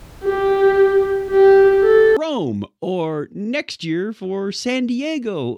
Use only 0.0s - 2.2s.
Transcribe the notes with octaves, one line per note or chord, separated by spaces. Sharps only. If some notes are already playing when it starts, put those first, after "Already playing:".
G4
G4
A4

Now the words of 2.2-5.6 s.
Rome or next year for San Diego.